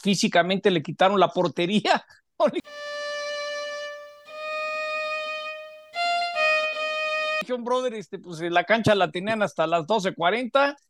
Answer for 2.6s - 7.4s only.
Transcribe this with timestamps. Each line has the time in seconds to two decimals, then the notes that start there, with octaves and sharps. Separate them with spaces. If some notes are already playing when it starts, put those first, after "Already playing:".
2.70 D5
4.32 D#5
5.95 F5
6.35 D#5
6.75 D#5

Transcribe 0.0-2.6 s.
físicamente le quitaron la portería. No, le